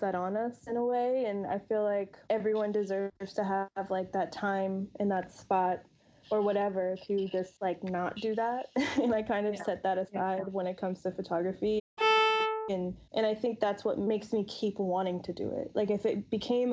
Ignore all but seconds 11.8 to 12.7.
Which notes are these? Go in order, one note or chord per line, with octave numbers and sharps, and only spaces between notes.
A4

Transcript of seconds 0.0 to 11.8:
that on us in a way. And I feel like everyone deserves to have like that time in that spot or whatever to just like not do that and i kind of yeah. set that aside yeah. when it comes to photography